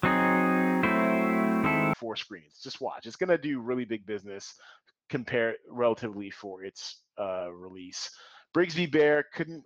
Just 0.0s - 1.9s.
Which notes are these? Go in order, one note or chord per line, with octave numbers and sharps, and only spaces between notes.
F#3 C4 D#4 G#4
F#3 A3 C4 E4 C5
D#3 G#3 C4 E4 A4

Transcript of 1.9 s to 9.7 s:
four screens. Just watch. It's going to do really big business compare relatively for its uh, release. Brigsby Bear couldn't